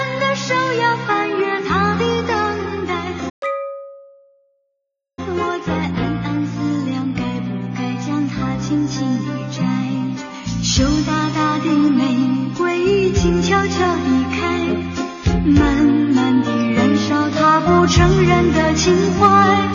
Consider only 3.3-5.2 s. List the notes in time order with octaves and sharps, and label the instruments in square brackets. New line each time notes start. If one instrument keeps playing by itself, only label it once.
[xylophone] C#5 D#6 B6 D7